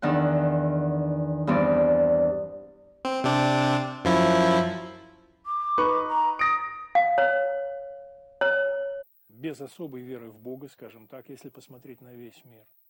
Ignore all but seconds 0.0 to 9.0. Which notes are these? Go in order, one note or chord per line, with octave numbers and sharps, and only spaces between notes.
E2 D#3 D4 F#5
E2 G2 C4 D5
C4
C3 C4 D4
F#2 F3 E4
D6
D#4 B4 C#6
A#5
D#6 A#6 D7
F5
C#5
C#5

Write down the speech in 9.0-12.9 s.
без особой веры в Бога, скажем так, если посмотреть на весь мир.